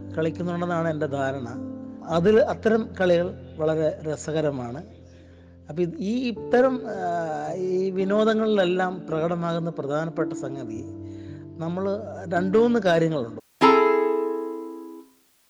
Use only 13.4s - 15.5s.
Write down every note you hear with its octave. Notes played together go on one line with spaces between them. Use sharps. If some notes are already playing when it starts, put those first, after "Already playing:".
C4 E4 G#4 A4 A#5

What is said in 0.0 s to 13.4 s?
കളിക്കുന്നുണ്ടെന്നാണ് എന്റെ ധാരണ. അതിൽ അത്തരം കളികൾ വളരെ രസകരമാണ്. അപ്പോൾ ഈ ഇത്തരം ഈ വിനോദങ്ങളിലെല്ലാം പ്രകടമാകുന്ന പ്രധാനപ്പെട്ട സംഗതി നമ്മൾ രണ്ടു മൂന്ന് കാര്യങ്ങളുണ്ട്.